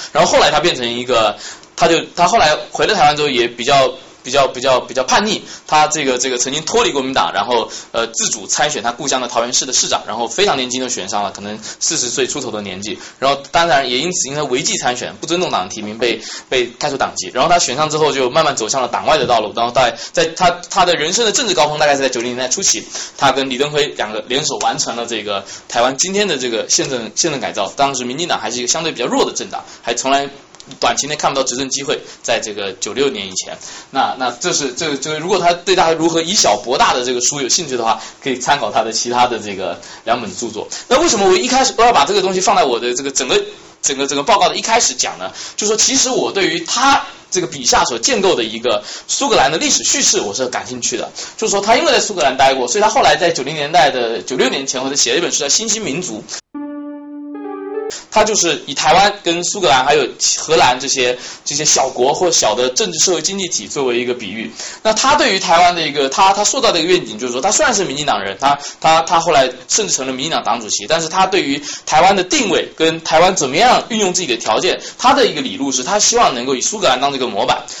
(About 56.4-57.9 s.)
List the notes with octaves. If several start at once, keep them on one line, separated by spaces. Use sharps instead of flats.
D4
G#4
G4
A4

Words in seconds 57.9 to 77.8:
他就是以台湾跟苏格兰还有荷兰这些这些小国或小的政治社会经济体作为一个比喻。那他对于台湾的一个他他塑造的一个愿景，就是说，他虽然是民进党人，他他他后来甚至成了民进党党主席，但是他对于台湾的定位跟台湾怎么样运用自己的条件，他的一个理路是他希望能够以苏格兰当这个模板，